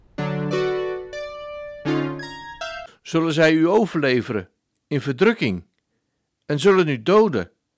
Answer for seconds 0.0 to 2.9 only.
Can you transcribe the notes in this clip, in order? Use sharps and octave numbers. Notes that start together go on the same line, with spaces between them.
D3 F#3 D4
F#4 A4 B4 D5
D5
D3 C#4 D#4 F4
A#5 G#6
E5 F5 G6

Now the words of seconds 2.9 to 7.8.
zullen zij u overleveren in verdrukking en zullen u doden,